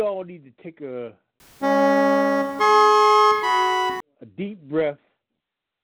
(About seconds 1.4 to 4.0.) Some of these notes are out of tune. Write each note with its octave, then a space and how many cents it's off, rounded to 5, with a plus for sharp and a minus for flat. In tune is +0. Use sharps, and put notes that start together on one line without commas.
G#3 -30 C#4 +0
G#4 +30 C6 +45
F#4 +0 B5 +0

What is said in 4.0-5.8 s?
a deep breath